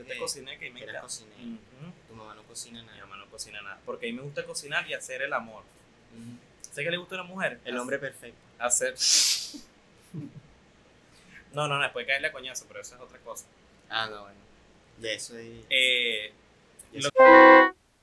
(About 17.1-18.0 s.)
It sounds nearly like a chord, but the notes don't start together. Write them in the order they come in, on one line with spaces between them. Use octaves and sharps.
C5 C4 B4 E4 F#4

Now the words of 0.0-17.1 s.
te cociné que me encanta. Tu mamá no cocina Mi nada. mamá no cocina nada. Porque a mí me gusta cocinar y hacer el amor. Ujú. ¿Sé que le gusta a una mujer? El hombre perfecto. Hacer. no, no, no, después caerle a coñazo, pero eso es otra cosa. Ah, no, bueno. Ya eso es. Eh, lo,